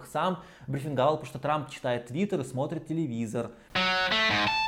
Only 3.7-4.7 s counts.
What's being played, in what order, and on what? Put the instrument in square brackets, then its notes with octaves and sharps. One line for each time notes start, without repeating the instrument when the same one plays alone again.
[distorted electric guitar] F#3
A3
G#2
A5